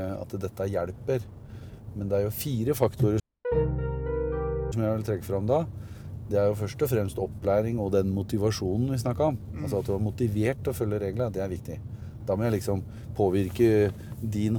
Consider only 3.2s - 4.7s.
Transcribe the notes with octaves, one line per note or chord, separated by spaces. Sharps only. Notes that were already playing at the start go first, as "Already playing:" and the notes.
B4
C2 C3 D#3 A#4
A#4
B4
G4